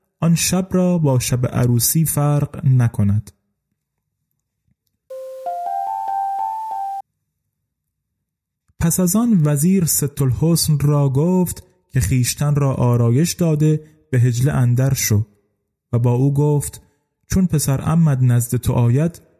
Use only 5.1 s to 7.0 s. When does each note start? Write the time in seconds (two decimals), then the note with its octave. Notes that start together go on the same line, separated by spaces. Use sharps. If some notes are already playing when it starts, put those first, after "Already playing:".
Already playing: C5
5.46 F5
5.66 G5
5.87 A5
6.08 G5
6.39 A5
6.71 G5